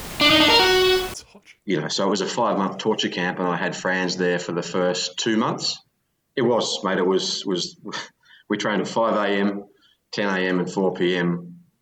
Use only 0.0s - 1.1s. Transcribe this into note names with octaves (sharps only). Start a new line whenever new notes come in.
D4
D#4
D4
A#4
F#4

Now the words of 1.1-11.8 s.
you know, so it was a five month torture camp, and I had Frans there for the first two months it was, mate. It was was we trained at five a.m., ten a.m., and four p.m.